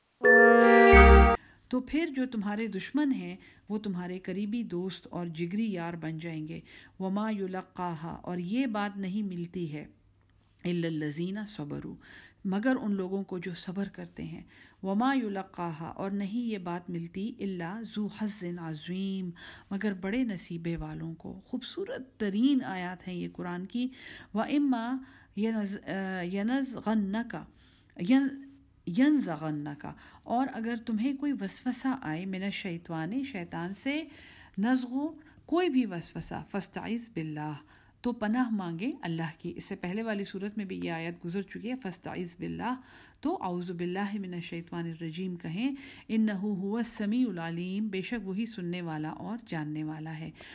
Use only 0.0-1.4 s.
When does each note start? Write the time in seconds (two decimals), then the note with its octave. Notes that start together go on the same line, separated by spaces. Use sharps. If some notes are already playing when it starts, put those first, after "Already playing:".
0.24 A#3 G#4 B4 A6
0.63 G4
0.92 C2 D#6 C#7